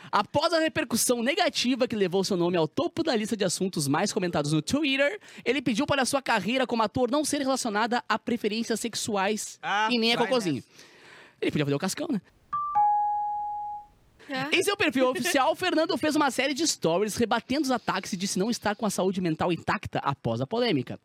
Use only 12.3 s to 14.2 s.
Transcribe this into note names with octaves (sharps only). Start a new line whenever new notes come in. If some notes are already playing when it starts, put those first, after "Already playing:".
D6
G#5